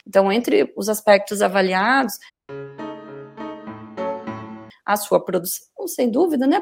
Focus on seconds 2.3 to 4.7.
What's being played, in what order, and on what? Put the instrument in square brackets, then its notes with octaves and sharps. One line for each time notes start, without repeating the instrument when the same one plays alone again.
[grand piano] C#3
A3 D#4
C#3
A3 D#4
A2
F#3 A3 C#4 A4
A2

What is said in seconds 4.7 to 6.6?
a sua produção, sem dúvida, né?